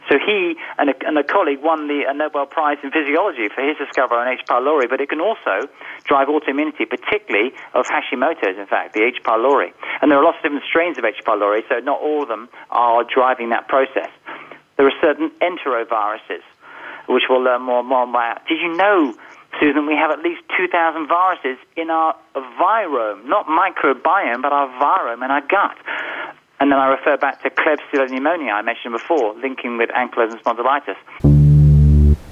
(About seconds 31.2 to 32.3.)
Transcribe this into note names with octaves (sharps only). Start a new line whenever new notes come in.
D2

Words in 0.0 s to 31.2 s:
So he and a, and a colleague won the Nobel Prize in Physiology for his discovery on H. pylori, but it can also drive autoimmunity, particularly of Hashimoto's, in fact, the H. pylori. And there are lots of different strains of H. pylori, so not all of them are driving that process. There are certain enteroviruses, which we'll learn more and more about. Did you know Susan, we have at least 2,000 viruses in our virome, not microbiome, but our virome in our gut. And then I refer back to Klebsiella pneumoniae I mentioned before, linking with ankylosing spondylitis.